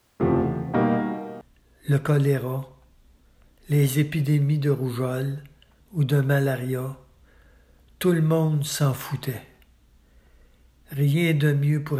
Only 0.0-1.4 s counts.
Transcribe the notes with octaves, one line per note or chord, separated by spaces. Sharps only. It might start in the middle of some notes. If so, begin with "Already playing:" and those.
F#1 E2 C3 F3 A3
B2 G3 A#3 D#4